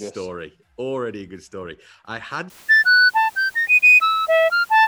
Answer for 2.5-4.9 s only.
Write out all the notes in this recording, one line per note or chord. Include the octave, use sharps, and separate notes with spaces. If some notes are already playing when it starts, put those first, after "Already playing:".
A6
F#6
A5
G6
A#6
D#7
D#7
E6
E5
F6
A5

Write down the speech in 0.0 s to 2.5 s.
story. Already a good story. I had